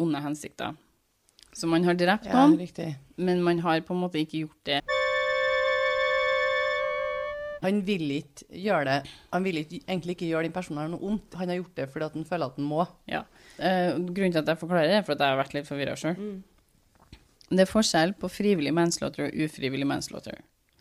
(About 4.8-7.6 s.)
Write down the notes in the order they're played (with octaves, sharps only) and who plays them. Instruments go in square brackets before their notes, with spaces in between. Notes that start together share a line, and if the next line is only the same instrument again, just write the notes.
[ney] C5 [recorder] D5 [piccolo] C#6 [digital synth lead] A6